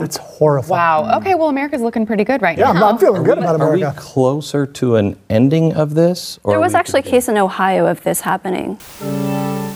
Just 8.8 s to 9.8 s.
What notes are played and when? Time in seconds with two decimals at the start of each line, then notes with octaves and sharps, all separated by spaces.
9.01 C#3 G3 A4